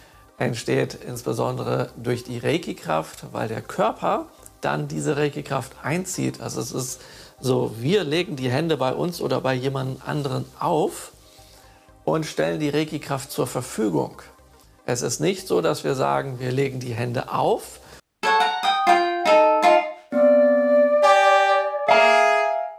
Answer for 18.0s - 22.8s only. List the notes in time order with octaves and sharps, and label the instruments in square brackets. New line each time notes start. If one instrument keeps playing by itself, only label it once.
[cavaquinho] A4 C#5 F#5
F#5 A#5
G5 D#6
F4 G5
D#4 A4
D#4 F4 A5
[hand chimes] B3 C4 [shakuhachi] D5
[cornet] G4 [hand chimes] G#5 D6
[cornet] G#4 [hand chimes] E5 G#5 [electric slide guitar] F5 A#5